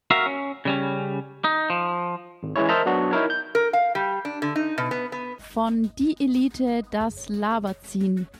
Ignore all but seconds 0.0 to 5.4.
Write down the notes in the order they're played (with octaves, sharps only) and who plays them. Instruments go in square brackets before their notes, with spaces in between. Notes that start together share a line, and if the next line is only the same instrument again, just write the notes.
[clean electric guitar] F#4 A#4 E5 F5
C#4
C#3 G3 C#4
D#4
F3
[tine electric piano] G#1
E3 G#3 C#4 E4 C#5
A#4 C5 D#5 E5 A5 A#5
F#3 B3 D4 F#4
D#4 E4 A#4 C#5
G6
[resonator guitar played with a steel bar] A#4
F5
G3
D4
D3
D#4
B2
B3
B3